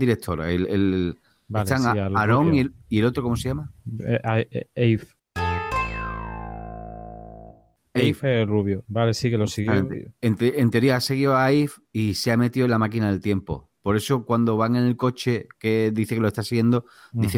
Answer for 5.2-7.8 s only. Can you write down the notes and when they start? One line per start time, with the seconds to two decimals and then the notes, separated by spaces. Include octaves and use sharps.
5.36 F2 G#4 A4
5.72 A1 C5 C6